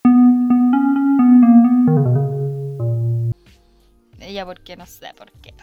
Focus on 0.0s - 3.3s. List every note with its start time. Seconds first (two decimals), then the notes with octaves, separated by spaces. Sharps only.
0.05 B3
0.50 B3
0.73 C#4
0.96 C#4
1.19 B3
1.43 A#3
1.64 B3
1.88 D#3
1.97 C#3
2.06 B2
2.15 C#3
2.80 A#2